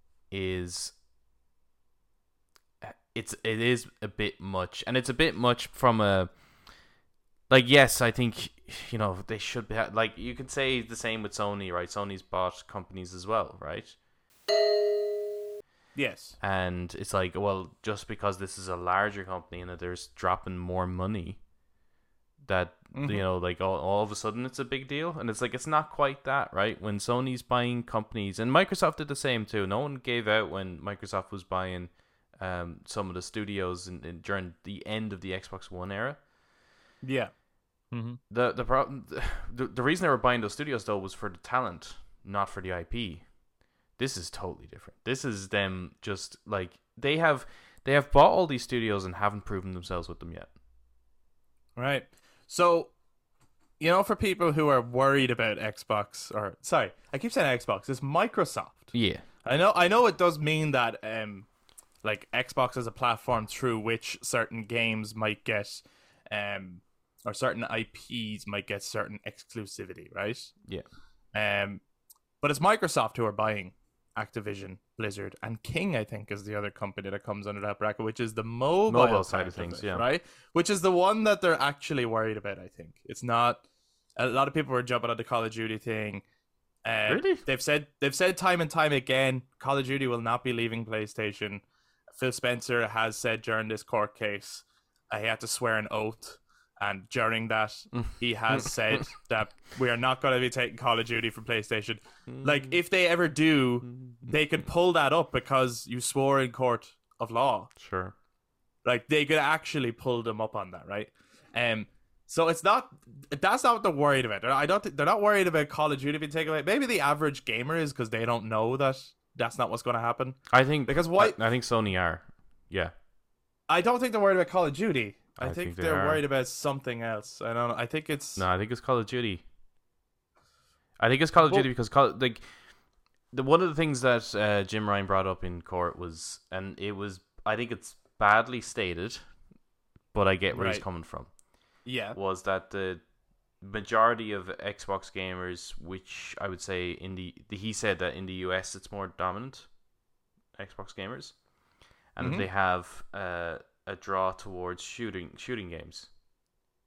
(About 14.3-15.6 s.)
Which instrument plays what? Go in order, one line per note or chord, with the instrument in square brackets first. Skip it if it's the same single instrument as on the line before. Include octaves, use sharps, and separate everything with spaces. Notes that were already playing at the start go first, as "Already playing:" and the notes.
[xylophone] G#4 D#5 E5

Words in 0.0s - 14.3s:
is eh, it's it is a bit much and it's a bit much from a like yes i think you know they should be like you could say the same with sony right sony's bought companies as well right